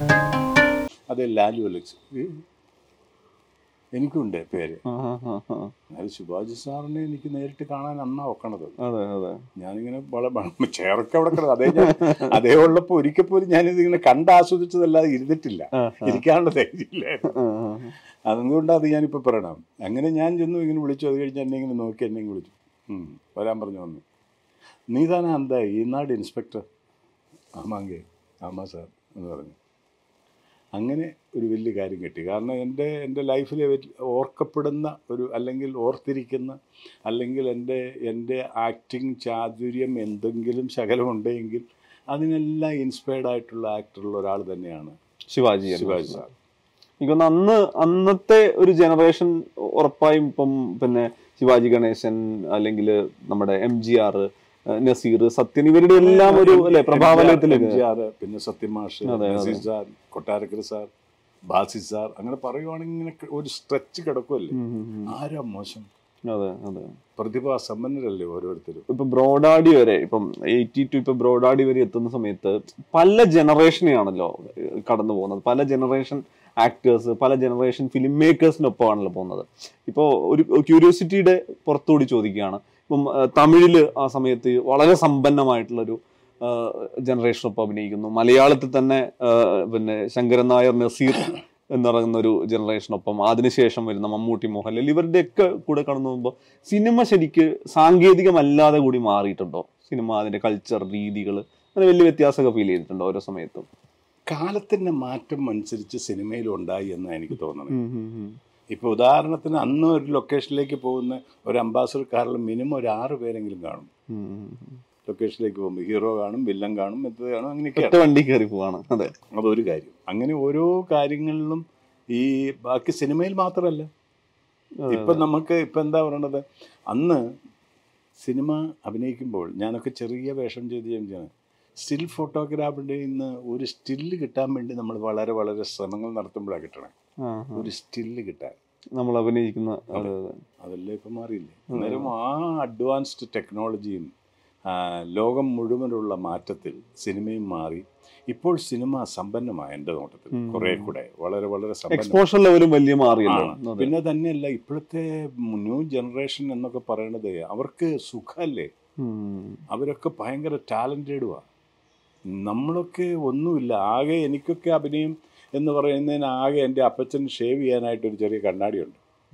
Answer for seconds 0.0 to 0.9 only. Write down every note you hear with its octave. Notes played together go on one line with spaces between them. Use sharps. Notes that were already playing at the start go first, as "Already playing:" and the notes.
Already playing: A#2 D3
D#4 G#4 C5
C4
D4 A#4 D5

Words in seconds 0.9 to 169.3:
അത് ലാലു അലക്സ് എനിക്കുണ്ട് പേര്. ആ. ശിവാജി സാറിനെ എനിക്ക് നേരിട്ട് കാണാൻ അന്നാ ഒക്കണത്. ഞാനിങ്ങനെ വളരെ അവിടെ കിടന്നു അതേ ഞാൻ അതേ ഉള്ളപ്പോൾ ഒരിക്കൽ പോലും ഞാനിത് ഇങ്ങനെ കണ്ട് ആസ്വദിച്ചതല്ലാതെ ഇരുന്നിട്ടില്ല. ഇരിക്കാനുള്ള ധൈര്യമില്ല അതുകൊണ്ട് അത് ഞാനിപ്പോൾ പറയണം. അങ്ങനെ ഞാൻ ചെന്നു ഇങ്ങനെ വിളിച്ചു. അത് കഴിഞ്ഞ് എന്നെ ഇങ്ങനെ നോക്കി എന്നെ വിളിച്ചു. വരാൻ പറഞ്ഞു വന്നു. നീ താനാ എന്താ ഈ നാട് ഇൻസ്പെക്ടർ ആമാങ്കെ ആമാ സാർ എന്ന് പറഞ്ഞു. അങ്ങനെ ഒരു വലിയ കാര്യം കിട്ടി. കാരണം എന്റെ എന്റെ ലൈഫിലെ ഓർക്കപ്പെടുന്ന ഒരു അല്ലെങ്കിൽ ഓർത്തിരിക്കുന്ന അല്ലെങ്കിൽ എന്റെ എന്റെ ആക്ടിങ് ചാതുര്യം എന്തെങ്കിലും ശകലമുണ്ടെങ്കിൽ അതിനെല്ലാം ഇൻസ്പയർഡ് ആയിട്ടുള്ള ആക്ടറുള്ള ഒരാൾ തന്നെയാണ് ശിവാജി ശിവാജി സാർ. എനിക്കൊന്ന് അന്ന് അന്നത്തെ ഒരു ജനറേഷൻ ഉറപ്പായും ഇപ്പം പിന്നെ ശിവാജി ഗണേശൻ അല്ലെങ്കിൽ നമ്മുടെ M G R Nazeer Sathyan ഇവരുടെ എല്ലാം ഒരു അല്ലെ പ്രഭാവലയത്തിലേക്ക് പിന്നെ സത്യമാഷ് Nazeer sir Kottarakkara sir Bhasi sir അങ്ങനെ പറയുവാണെങ്കിൽ ഇങ്ങനെ ഒരു സ്ട്രെച്ച് കിടക്കുമല്ലേ. ആരാ മോശം? അതെ അതെ. പ്രതിഭാ സമ്പന്നരല്ലേ ഓരോരുത്തരും? ഇപ്പൊ ബ്രോഡാഡി വരെ ഇപ്പം എയ്റ്റി ടു ഇപ്പൊ ബ്രോഡാഡി വരെ എത്തുന്ന സമയത്ത് പല ജനറേഷനെയാണല്ലോ കടന്നു പോകുന്നത്. പല ജനറേഷൻ ആക്ടേഴ്സ് പല ജനറേഷൻ ഫിലിം മേക്കേഴ്സിനൊപ്പമാണല്ലോ പോകുന്നത്. ഇപ്പോൾ ഒരു ക്യൂരിയോസിറ്റിയുടെ പുറത്തുകൂടി ചോദിക്കുകയാണ്. ഇപ്പം തമിഴിൽ തമിഴിൽ ആ സമയത്ത് വളരെ സമ്പന്നമായിട്ടുള്ളൊരു ജനറേഷൻ ഒപ്പം അഭിനയിക്കുന്നു. മലയാളത്തിൽ തന്നെ പിന്നെ ശങ്കരൻ നായർ നസീർ എന്ന് പറയുന്ന ഒരു ജനറേഷനൊപ്പം അതിനുശേഷം വരുന്ന മമ്മൂട്ടി മോഹൻലാൽ ഇവരുടെയൊക്കെ കൂടെ കടന്നു പോകുമ്പോൾ സിനിമ ശരിക്ക് സാങ്കേതികമല്ലാതെ കൂടി മാറിയിട്ടുണ്ടോ? സിനിമ അതിന്റെ കൾച്ചർ രീതികൾ അങ്ങനെ വലിയ വ്യത്യാസമൊക്കെ ഫീൽ ചെയ്തിട്ടുണ്ടോ ഓരോ സമയത്തും? കാലത്തിന്റെ മാറ്റം അനുസരിച്ച് സിനിമയിലുണ്ടായി എന്നാണ് എനിക്ക് തോന്നുന്നത് ഇപ്പൊ ഉദാഹരണത്തിന് അന്ന് ഒരു ലൊക്കേഷനിലേക്ക് പോകുന്ന ഒരു അംബാസഡർ കാറിൽ മിനിമം ഒരു ആറ് പേരെങ്കിലും കാണും. ലൊക്കേഷനിലേക്ക് പോകുമ്പോൾ ഹീറോ കാണും വില്ലൻ കാണും എന്ത് കാണും അങ്ങനെയൊക്കെ വണ്ടി കയറി പോവാണ്. അതെ. അതൊരു കാര്യം. അങ്ങനെ ഓരോ കാര്യങ്ങളിലും ഈ ബാക്കി സിനിമയിൽ മാത്രമല്ല. ഇപ്പം നമുക്ക് ഇപ്പം എന്താ പറയണത്? അന്ന് സിനിമ അഭിനയിക്കുമ്പോൾ ഞാനൊക്കെ ചെറിയ വേഷം ചെയ്ത് ചെയ്യുകയാണ് സ്റ്റിൽ ഫോട്ടോഗ്രാഫിന്റെ ഇന്ന് ഒരു സ്റ്റില്ല് കിട്ടാൻ വേണ്ടി നമ്മൾ വളരെ വളരെ ശ്രമങ്ങൾ നടത്തുമ്പോഴാണ് കിട്ടണേ ഒരു സ്റ്റില്ല് കിട്ടാൻ. നമ്മൾ അഭിനയിക്കുന്ന അതല്ലേ അതെ. അതെല്ലാം ഇപ്പം മാറിയില്ലേ? അന്നേരം ആ അഡ്വാൻസ്ഡ് ടെക്നോളജിയും ലോകം മുഴുവനുള്ള മാറ്റത്തിൽ സിനിമയും മാറി. ഇപ്പോൾ സിനിമ സമ്പന്നമായ എന്റെ നോട്ടത്തിൽ കുറെ കൂടെ വളരെ വളരെ എക്സ്പോഷർ ലെവലും വലിയ മാറിയല്ലോ. പിന്നെ തന്നെയല്ല ഇപ്പോഴത്തെ ന്യൂ ജനറേഷൻ എന്നൊക്കെ പറയണത് അവർക്ക് സുഖമല്ലേ? അവരൊക്കെ ഭയങ്കര ടാലന്റഡുവാ നമ്മളൊക്കെ ഒന്നുമില്ല. ആകെ എനിക്കൊക്കെ അഭിനയം എന്ന് പറയുന്നതിന് ആകെ എന്റെ അപ്പച്ചൻ ഷേവ് ചെയ്യാനായിട്ട് ഒരു ചെറിയ കണ്ണാടിയുണ്ട്.